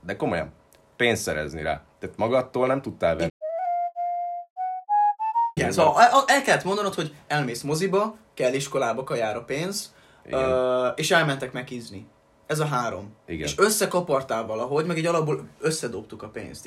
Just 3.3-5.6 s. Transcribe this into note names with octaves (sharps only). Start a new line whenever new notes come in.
D#5
E5
F#5
F5
F5
F#5
G#5
A5
A#5